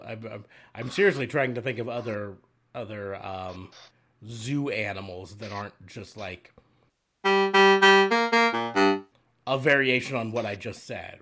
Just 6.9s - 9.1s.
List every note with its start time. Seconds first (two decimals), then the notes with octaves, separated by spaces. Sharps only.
7.25 G3
7.54 G3
7.82 G3
8.11 A#3
8.32 A#3
8.53 A#2
8.75 G2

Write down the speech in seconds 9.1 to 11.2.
a variation on what I just said.